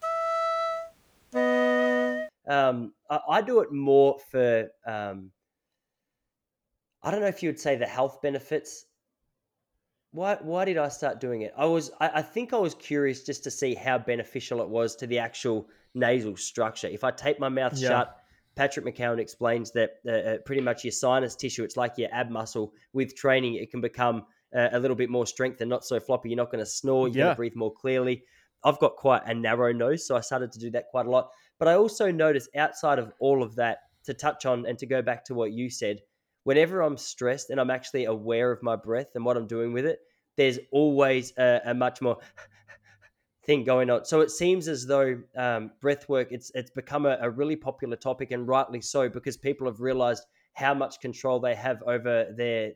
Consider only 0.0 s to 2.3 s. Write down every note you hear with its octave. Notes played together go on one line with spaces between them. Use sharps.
E5
B3 D#5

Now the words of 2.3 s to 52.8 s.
Um, I, I do it more for. Um, I don't know if you would say the health benefits. Why why did I start doing it? I was I, I think I was curious just to see how beneficial it was to the actual nasal structure. If I tape my mouth Yeah. shut, Patrick McKeown explains that uh, uh, pretty much your sinus tissue, it's like your ab muscle. With training, it can become uh, a little bit more strength and not so floppy. You're not going to snore. You're going to breathe more clearly. I've got quite a narrow nose, so I started to do that quite a lot. But I also noticed outside of all of that, to touch on and to go back to what you said, whenever I'm stressed and I'm actually aware of my breath and what I'm doing with it, there's always a, a much more thing going on. So it seems as though um, breath work it's it's become a, a really popular topic and rightly so because people have realized how much control they have over their